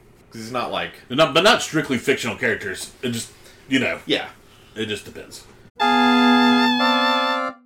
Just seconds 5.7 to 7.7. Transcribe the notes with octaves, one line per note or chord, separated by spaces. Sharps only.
B3 G#4 F5 G#5 A5
C4 D5 F5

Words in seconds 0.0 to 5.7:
he's not like But not, but not strictly fictional characters. It just, you know, yeah. it just depends.